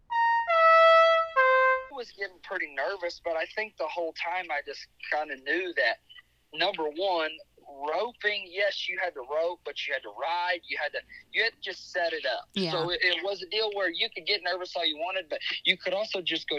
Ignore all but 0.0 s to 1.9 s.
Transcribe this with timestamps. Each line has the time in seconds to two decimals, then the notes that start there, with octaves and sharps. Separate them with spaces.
0.11 A#5
0.49 E5
1.37 C5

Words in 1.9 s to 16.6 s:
was getting pretty nervous, but I think the whole time I just kind of knew that number one, roping, yes, you had to rope, but you had to ride. You had to you had to just set it up. Yeah. So it, it was a deal where you could get nervous all you wanted, but you could also just go